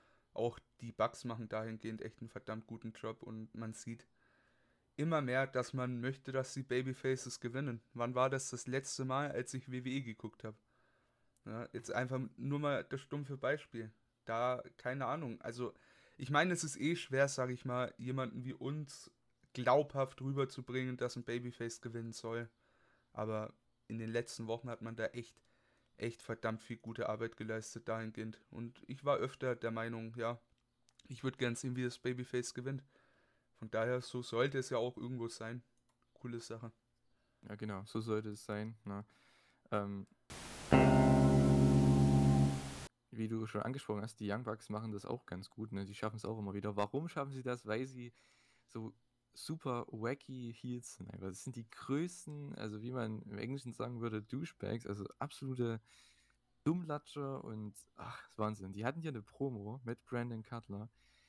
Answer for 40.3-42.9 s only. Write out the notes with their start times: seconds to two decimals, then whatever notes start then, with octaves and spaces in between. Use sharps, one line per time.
40.73 C#2 C3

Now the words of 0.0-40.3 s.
Auch die Bugs machen dahingehend echt einen verdammt guten Job und man sieht immer mehr, dass man möchte, dass die Babyfaces gewinnen. Wann war das das letzte Mal, als ich WWE geguckt habe? Ja, jetzt einfach nur mal das stumpfe Beispiel. Da, keine Ahnung. Also, ich meine, es ist eh schwer, sage ich mal, jemanden wie uns glaubhaft rüberzubringen, dass ein Babyface gewinnen soll. Aber in den letzten Wochen hat man da echt, echt verdammt viel gute Arbeit geleistet dahingehend. Und ich war öfter der Meinung, ja, ich würde gern sehen, wie das Babyface gewinnt. Von daher, so sollte es ja auch irgendwo sein. Coole Sache. Ja, genau, so sollte es sein. Ne? Ähm,